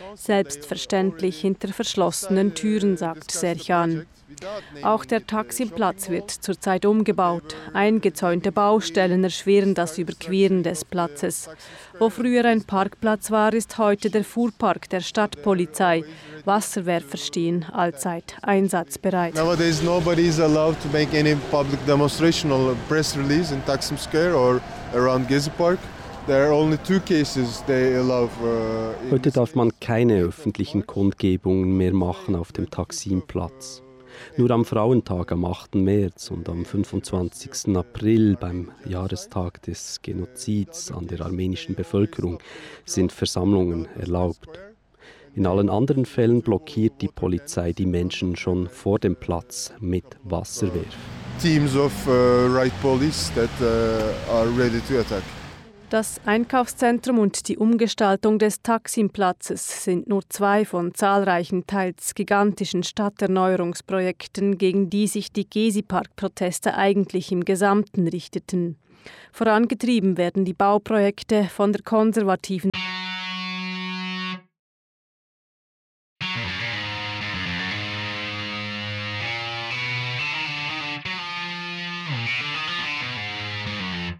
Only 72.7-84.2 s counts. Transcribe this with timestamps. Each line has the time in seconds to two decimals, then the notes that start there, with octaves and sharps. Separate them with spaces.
72.75 F#3
76.22 F#3
76.36 A#2
76.44 F2
76.48 F#2
76.60 A#2
76.73 G#2
77.21 G#2
77.34 F#2
77.46 F2
77.59 F#2
77.71 G#2
79.20 A#2
79.70 B2
80.19 D3
80.33 D#3
80.46 D3
80.69 D#3
80.81 D3
81.06 F#3
81.18 F3
82.14 A#2
82.26 B2
82.40 D3
82.54 D#3
82.67 F3
82.78 B2
82.83 D3
83.01 B2
83.17 G#2
83.67 G#2
83.80 F#2
83.92 F2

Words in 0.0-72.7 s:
selbstverständlich hinter verschlossenen Türen, sagt Serchan. Auch der Taxiplatz wird zurzeit umgebaut. Eingezäunte Baustellen erschweren das Überqueren des Platzes. Wo früher ein Parkplatz war, ist heute der Fuhrpark der Stadtpolizei. Wasserwerfer stehen allzeit einsatzbereit. Nowadays nobody is allowed to make any public demonstration or press release in Taksim Square or around Gezi Park. Uh, Heute darf man keine öffentlichen Kundgebungen mehr machen auf dem Taksimplatz. Nur am Frauentag am 8. März und am 25. April beim Jahrestag des Genozids an der armenischen Bevölkerung sind Versammlungen erlaubt. In allen anderen Fällen blockiert die Polizei die Menschen schon vor dem Platz mit Wasserwerf. Teams of uh, right police that uh, are ready to attack. Das Einkaufszentrum und die Umgestaltung des Taksimplatzes sind nur zwei von zahlreichen teils gigantischen Stadterneuerungsprojekten, gegen die sich die Gezi-Park-Proteste eigentlich im Gesamten richteten. Vorangetrieben werden die Bauprojekte von der konservativen